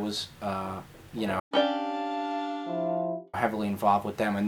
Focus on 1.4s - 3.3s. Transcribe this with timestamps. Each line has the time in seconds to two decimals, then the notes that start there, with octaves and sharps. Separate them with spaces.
1.53 C#4 D4 G4 D5 F5 A5
2.67 F3 E4 F4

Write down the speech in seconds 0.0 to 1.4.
was, uh, you know,